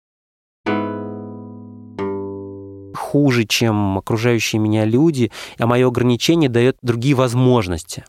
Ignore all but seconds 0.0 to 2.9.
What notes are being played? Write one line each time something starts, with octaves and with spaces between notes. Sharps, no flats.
G#2 B3 E4
G2